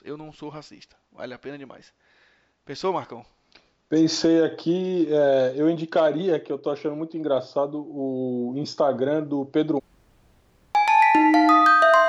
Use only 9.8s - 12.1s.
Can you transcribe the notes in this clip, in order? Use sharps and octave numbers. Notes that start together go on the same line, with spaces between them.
G#5
A5
B6
D#4
F5
D#6
G6
E5
C6